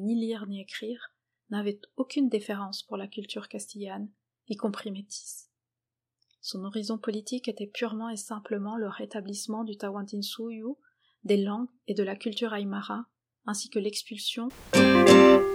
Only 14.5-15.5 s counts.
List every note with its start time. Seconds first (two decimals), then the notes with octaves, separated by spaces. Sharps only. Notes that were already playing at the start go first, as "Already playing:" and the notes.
14.73 G2 G3 C4 A4 C5 D5
14.85 G4
14.95 F4
15.06 G2 G3 C4 G4 A4 D5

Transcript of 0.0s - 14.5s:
ni lire ni écrire, n'avait aucune déférence pour la culture castillane y compris métis. Son horizon politique était purement et simplement le rétablissement du Tawantinsuyu, des langues et de la culture aymara, ainsi que l'expulsion